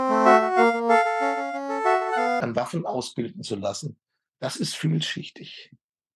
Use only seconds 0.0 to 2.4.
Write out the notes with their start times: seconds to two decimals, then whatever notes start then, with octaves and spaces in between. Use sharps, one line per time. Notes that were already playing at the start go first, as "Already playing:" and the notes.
Already playing: C4
0.09 A3
0.26 F#4 E5
0.42 F#4
0.57 A#3 F5
0.73 A#3
0.89 A4 F5
1.05 A4
1.21 C#4
1.36 C#4
1.53 C#4
1.69 A4
1.85 F#4 E5
2.01 A4
2.12 F#5
2.17 B3 F5